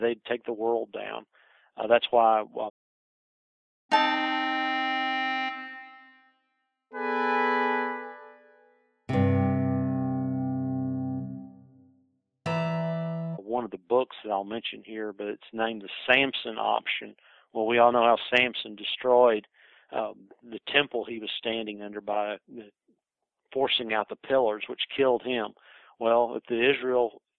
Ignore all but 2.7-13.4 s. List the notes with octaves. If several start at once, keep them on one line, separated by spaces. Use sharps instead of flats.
C4 D#4 A5
B3 G#4 A4 B4 D5 G#5
G2 C3
E3 D5 E5 A#5